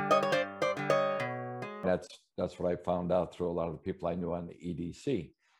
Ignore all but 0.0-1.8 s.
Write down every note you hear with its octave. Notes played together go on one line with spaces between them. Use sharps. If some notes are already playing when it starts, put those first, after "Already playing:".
Already playing: D3 G3
C#5 D#5
C#5
G2 C5 D5
C5 D5
D3 G3
C#5 D#5
B2
G#3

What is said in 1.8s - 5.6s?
And that's, that's what I found out through a lot of the people I knew on the EDC.